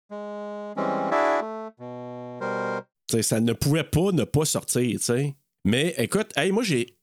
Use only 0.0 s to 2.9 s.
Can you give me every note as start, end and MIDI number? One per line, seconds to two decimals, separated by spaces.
0.11 0.72 56
0.77 1.10 52
0.77 1.10 55
0.77 1.10 56
0.77 1.10 60
0.77 1.10 61
1.11 1.40 62
1.11 1.40 64
1.11 1.40 66
1.11 1.40 68
1.11 1.40 74
1.11 1.40 76
1.41 1.68 57
1.79 2.39 47
2.41 2.78 47
2.41 2.78 55
2.41 2.78 70
2.41 2.78 72